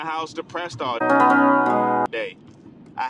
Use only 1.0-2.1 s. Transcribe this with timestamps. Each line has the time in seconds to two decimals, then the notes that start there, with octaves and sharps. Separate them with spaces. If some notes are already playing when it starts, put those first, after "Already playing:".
Already playing: B2 F#3 D#4
1.09 C#4
1.20 B3
1.30 C#4
1.66 B2 G#3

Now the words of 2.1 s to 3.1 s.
day. I